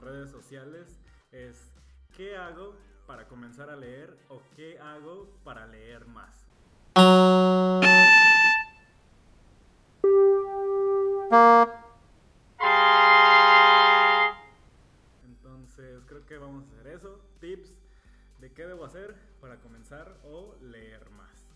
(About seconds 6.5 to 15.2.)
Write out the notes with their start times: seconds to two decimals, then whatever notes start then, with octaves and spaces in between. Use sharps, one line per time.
6.96 F#3 A#5
7.82 A5
10.04 G4
11.32 A#3
12.62 G3 G#4 F5 A#5 C6